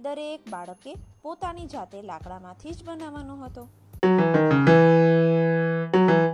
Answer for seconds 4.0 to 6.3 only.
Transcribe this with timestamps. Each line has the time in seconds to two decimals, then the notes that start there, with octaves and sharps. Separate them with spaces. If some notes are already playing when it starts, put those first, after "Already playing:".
4.03 F#3
4.18 E3
4.34 D#3
4.51 C#3
4.67 E3
5.94 F#3
6.08 E3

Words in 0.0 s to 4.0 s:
દરેક બાળકે પોતાની જાતે લાકડામાંથી જ બનાવવાનો હતો.